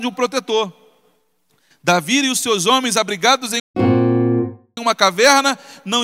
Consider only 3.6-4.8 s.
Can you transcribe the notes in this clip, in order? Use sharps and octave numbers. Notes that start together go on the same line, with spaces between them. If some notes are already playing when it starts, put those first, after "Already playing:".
A#2 C4 F#4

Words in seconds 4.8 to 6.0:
uma caverna, não